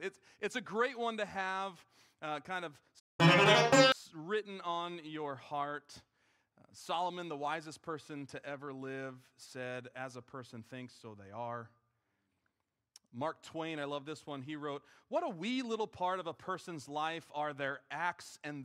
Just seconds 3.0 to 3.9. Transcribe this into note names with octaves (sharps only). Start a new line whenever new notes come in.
E3
F3
G3
G#3
A#3
C4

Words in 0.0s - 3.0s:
It's, it's a great one to have uh, kind of